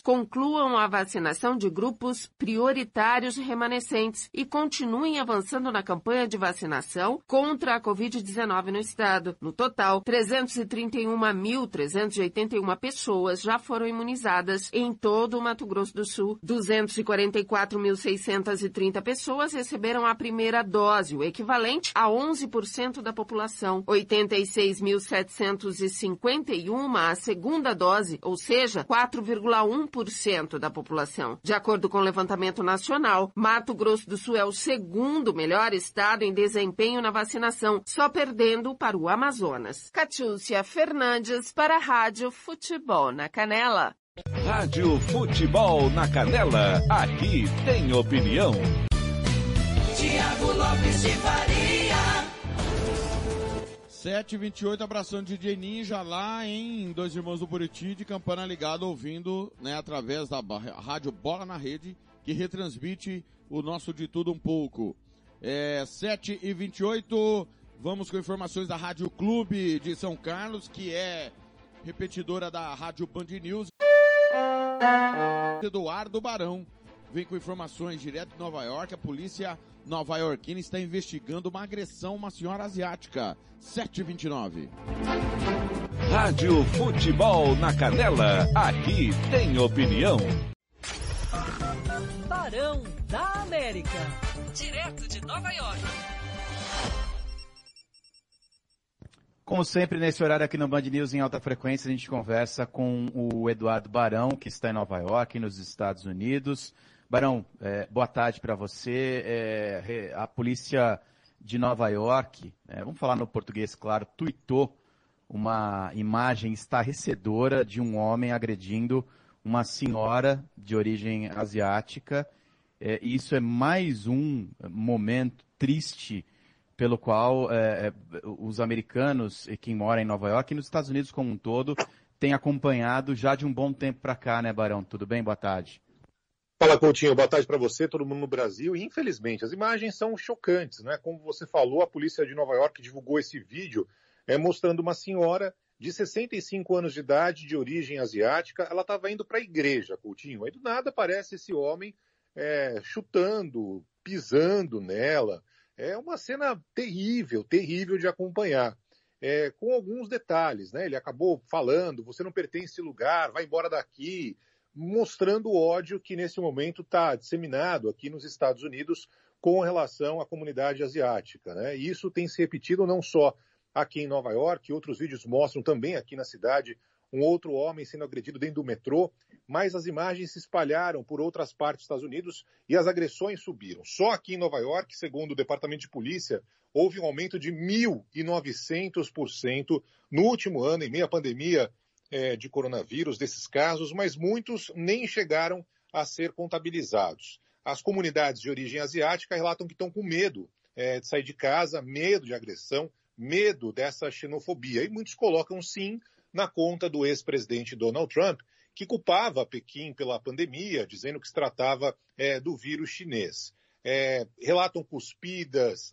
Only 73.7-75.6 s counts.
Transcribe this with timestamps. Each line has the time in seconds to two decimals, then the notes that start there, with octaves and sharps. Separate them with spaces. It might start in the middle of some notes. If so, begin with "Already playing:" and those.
73.80 D5
74.33 C4
74.80 B3
75.16 D#3